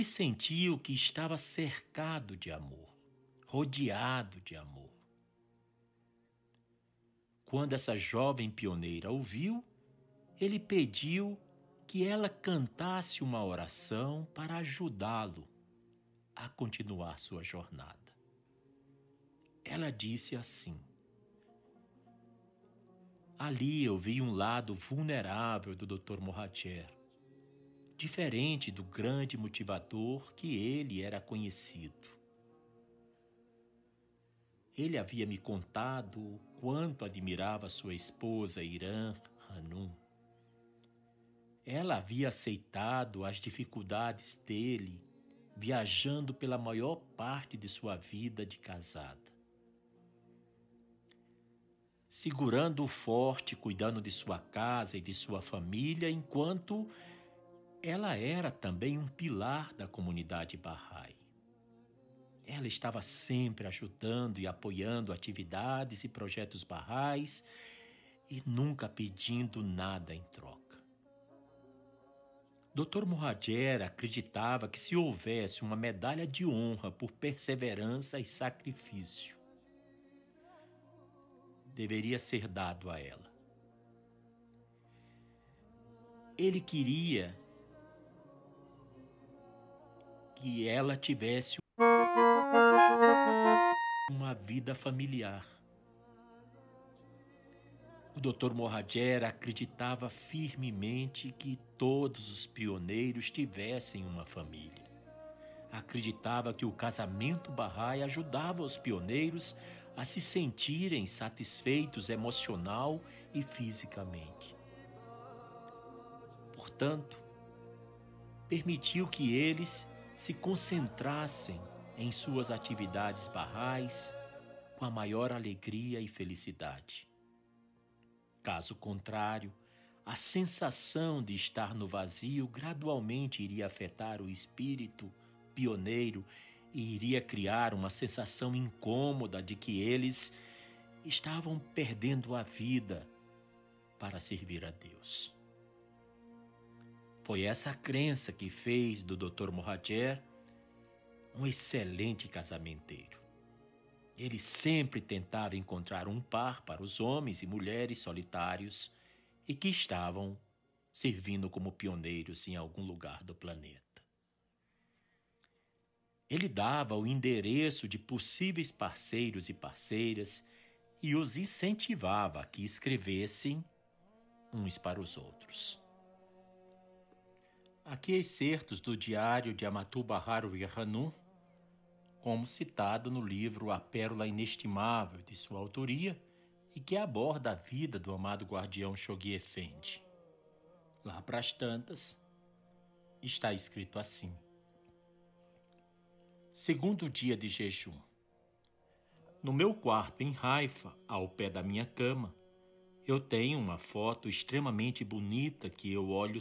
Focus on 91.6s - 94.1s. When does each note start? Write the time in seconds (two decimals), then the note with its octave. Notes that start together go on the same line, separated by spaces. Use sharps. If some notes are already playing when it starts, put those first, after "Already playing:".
91.80 A#3 C#6
91.98 F4
92.16 A#3 B5
92.35 C#4
92.53 A#3 F5
92.72 F4
92.78 G#5
92.89 A#3
93.02 A#5
93.07 C#4
93.26 A3
93.44 F4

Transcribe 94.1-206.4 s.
uma vida familiar. O Dr. Mohajer acreditava firmemente que todos os pioneiros tivessem uma família. Acreditava que o casamento Bahá'í ajudava os pioneiros a se sentirem satisfeitos emocional e fisicamente. Portanto, permitiu que eles se concentrassem em suas atividades barrais com a maior alegria e felicidade. Caso contrário, a sensação de estar no vazio gradualmente iria afetar o espírito pioneiro e iria criar uma sensação incômoda de que eles estavam perdendo a vida para servir a Deus. Foi essa crença que fez do Dr. Mohajer um excelente casamenteiro. Ele sempre tentava encontrar um par para os homens e mulheres solitários e que estavam servindo como pioneiros em algum lugar do planeta. Ele dava o endereço de possíveis parceiros e parceiras e os incentivava a que escrevessem uns para os outros. Aqui excertos do diário de Amatu Baharu Yahanu, como citado no livro A Pérola Inestimável de sua autoria e que aborda a vida do amado guardião Shoghi Effendi. Lá para as tantas, está escrito assim: Segundo dia de jejum. No meu quarto em Haifa, ao pé da minha cama, eu tenho uma foto extremamente bonita que eu olho